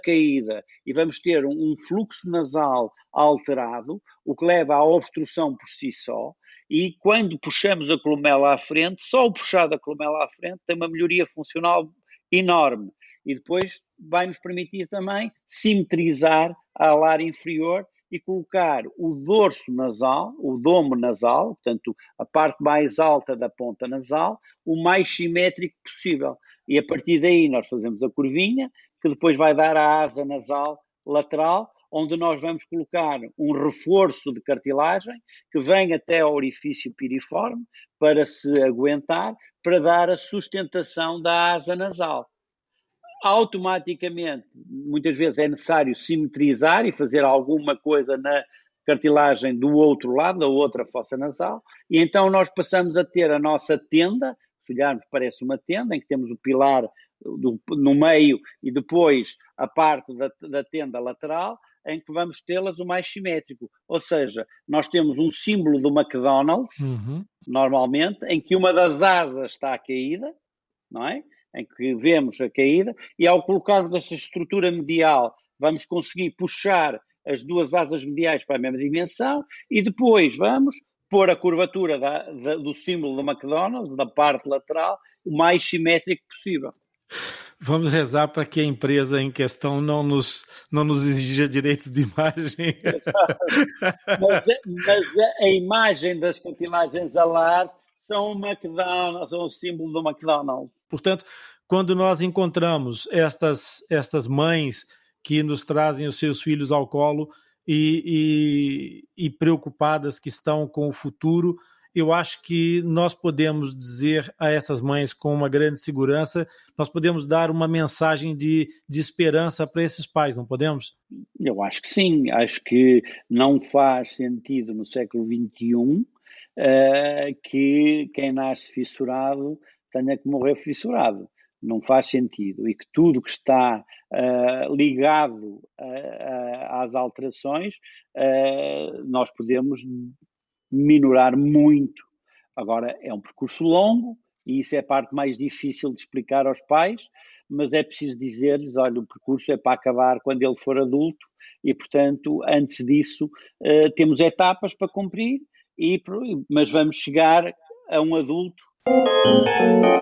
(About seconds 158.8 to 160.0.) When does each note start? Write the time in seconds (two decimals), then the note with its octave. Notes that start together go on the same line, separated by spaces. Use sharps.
158.86 B3 C4 F5
159.06 A4 C5 D#5 G#6
159.25 A#2 G#3 C4 F#6 G6
159.46 A#4 F#5 G#5 A5
159.59 F#3 A#3 A4
159.83 C#4 F4 A4 D#5 F#5 G5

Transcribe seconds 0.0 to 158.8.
caída e vamos ter um fluxo nasal alterado, o que leva à obstrução por si só. E quando puxamos a columela à frente, só o puxar da columela à frente tem uma melhoria funcional enorme. E depois vai nos permitir também simetrizar a alar inferior e colocar o dorso nasal, o domo nasal, portanto, a parte mais alta da ponta nasal, o mais simétrico possível. E a partir daí nós fazemos a curvinha, que depois vai dar a asa nasal lateral, onde nós vamos colocar um reforço de cartilagem que vem até ao orifício piriforme para se aguentar, para dar a sustentação da asa nasal. Automaticamente, muitas vezes é necessário simetrizar e fazer alguma coisa na cartilagem do outro lado, da outra fossa nasal, e então nós passamos a ter a nossa tenda, se olharmos parece uma tenda, em que temos o pilar do, no meio e depois a parte da, da tenda lateral, em que vamos tê-las o mais simétrico. Ou seja, nós temos um símbolo do McDonald's, uhum. normalmente, em que uma das asas está caída, não é? Em que vemos a caída, e ao colocarmos essa estrutura medial, vamos conseguir puxar as duas asas mediais para a mesma dimensão, e depois vamos pôr a curvatura da, da, do símbolo do McDonald's, da parte lateral, o mais simétrico possível. Vamos rezar para que a empresa em questão não nos, não nos exija direitos de imagem. mas, mas a, a, imagem das cartilagens alares são McDonald's, são o símbolo do McDonald's. Portanto, quando nós encontramos estas, estas mães que nos trazem os seus filhos ao colo e, e, e preocupadas que estão com o futuro, eu acho que nós podemos dizer a essas mães com uma grande segurança, nós podemos dar uma mensagem de, de esperança para esses pais, não podemos? Eu acho que sim, acho que não faz sentido no século XXI uh, eh, que quem nasce fissurado tenha que morrer fissurado. Não faz sentido. E que tudo que está uh, ligado às alterações, uh, nós podemos minorar muito. Agora, é um percurso longo e isso é a parte mais difícil de explicar aos pais, mas é preciso dizer-lhes: olha, o percurso é para acabar quando ele for adulto e, portanto, antes disso, temos etapas para cumprir, e, mas vamos chegar a um adulto